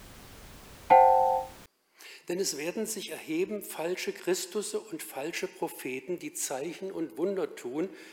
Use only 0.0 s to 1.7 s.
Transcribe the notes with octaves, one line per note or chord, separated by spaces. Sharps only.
C5 F#5 G5 A5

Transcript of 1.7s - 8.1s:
Denn es werden sich erheben falsche Christusse und falsche Propheten, die Zeichen und Wunder tun,